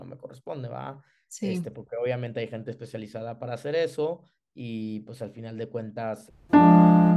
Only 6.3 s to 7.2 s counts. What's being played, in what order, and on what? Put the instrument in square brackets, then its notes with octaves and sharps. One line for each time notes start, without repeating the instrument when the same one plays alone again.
[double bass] F3 G#3 [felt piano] D4